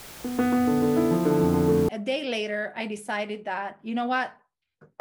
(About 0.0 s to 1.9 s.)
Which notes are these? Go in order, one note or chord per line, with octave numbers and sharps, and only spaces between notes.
B3
B3
B3
D3
D3
E4
F3
D3
F2
D3
A3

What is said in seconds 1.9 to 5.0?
a day later, I decided that, you know what?